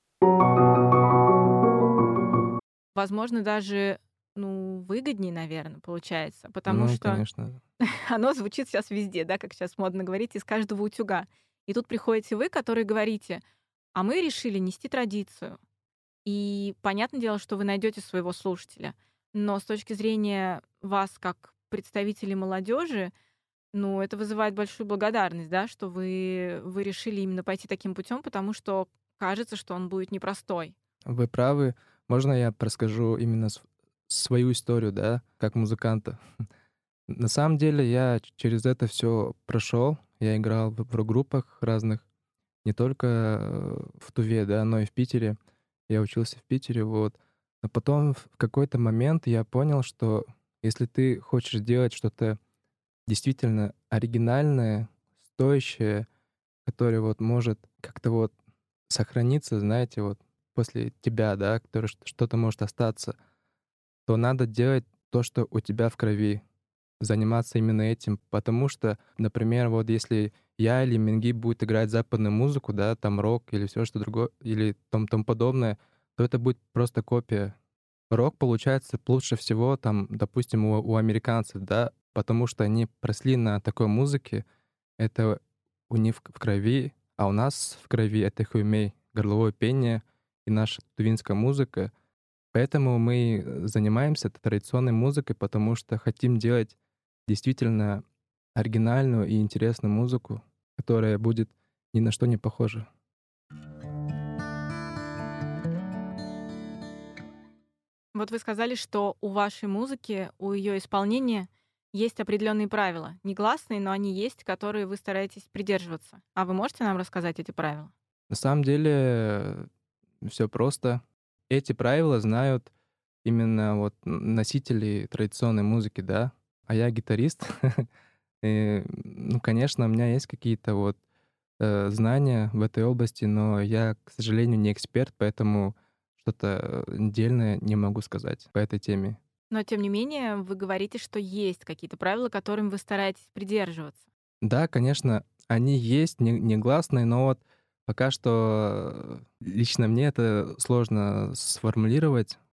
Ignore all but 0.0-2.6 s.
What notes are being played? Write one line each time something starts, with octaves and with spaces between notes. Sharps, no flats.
F#3 A#5
B2 C#6
B2 D#6
B2 D#6
B2 C#6
B5
B2 C#6
F#3 C#6
B2
A#3 C#6
A#3 B5
A#2 C#6
F#3 C#6
A#2 C#6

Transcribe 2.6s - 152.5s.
возможно, даже ну, выгоднее, наверное, получается, потому ну, что конечно. оно звучит сейчас везде, да, как сейчас модно говорить, из каждого утюга. И тут приходите вы, которые говорите, а мы решили нести традицию. И понятное дело, что вы найдете своего слушателя. Но с точки зрения вас, как представителей молодежи, ну, это вызывает большую благодарность, да, что вы, вы решили именно пойти таким путем, потому что кажется, что он будет непростой. Вы правы. Можно я расскажу именно свою историю, да, как музыканта? На самом деле я через это все прошел. Я играл в, в группах разных, не только э, в Туве, да, но и в Питере. Я учился в Питере, вот. Но потом в какой-то момент я понял, что если ты хочешь делать что-то действительно оригинальное, стоящее, которое вот может как-то вот сохраниться, знаете, вот после тебя, да, которое что-то может остаться, то надо делать то, что у тебя в крови, заниматься именно этим, потому что, например, вот если я или Минги будет играть западную музыку, да, там рок или все что другое, или там тому подобное, то это будет просто копия. Рок получается лучше всего, там, допустим, у, у американцев, да, потому что они просли на такой музыке, это у них в крови, а у нас в крови это хуймей, горловое пение и наша тувинская музыка. Поэтому мы занимаемся традиционной музыкой, потому что хотим делать действительно оригинальную и интересную музыку, которая будет ни на что не похожа. Вот вы сказали, что у вашей музыки, у ее исполнения есть определенные правила. Негласные, но они есть, которые вы стараетесь придерживаться. А вы можете нам рассказать эти правила? На самом деле все просто. Эти правила знают именно вот носители традиционной музыки, да. А я гитарист. И, ну, конечно, у меня есть какие-то вот э, знания в этой области, но я, к сожалению, не эксперт, поэтому что-то отдельное не могу сказать по этой теме. Но, тем не менее, вы говорите, что есть какие-то правила, которым вы стараетесь придерживаться. Да, конечно, они есть, не, негласные, но вот пока что лично мне это сложно сформулировать.